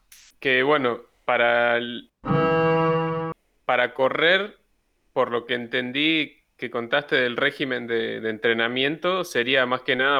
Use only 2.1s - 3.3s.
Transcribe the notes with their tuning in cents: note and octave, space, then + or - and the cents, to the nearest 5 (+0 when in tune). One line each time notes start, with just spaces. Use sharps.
E3 -25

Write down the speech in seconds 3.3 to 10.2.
para correr, por lo que entendí que contaste del régimen de, de, entrenamiento, sería más que nada,